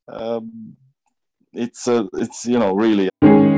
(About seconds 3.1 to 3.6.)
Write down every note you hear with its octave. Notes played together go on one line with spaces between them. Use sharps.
D#3 G#3 C#4 G#4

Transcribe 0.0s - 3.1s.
Um, it's uh, it's you know really.